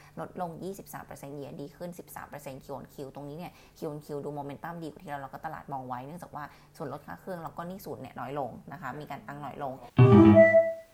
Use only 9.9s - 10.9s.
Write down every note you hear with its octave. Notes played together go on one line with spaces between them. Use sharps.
B2 G4
G#2
E4
G#2
E5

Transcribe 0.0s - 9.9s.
ลดลง 23% year ดีขึ้น 13% Q on Q ตรงนี้เนี่ย Q on Q ดูโมเมนตัมดีกว่าที่เราเราก็ตลาดมองไว้ เนื่องจากว่า ส่วนลดค่าเครื่องแล้วก็หนี้สูญเนี่ยน้อยลงนะคะมีการตั้งน้อยลง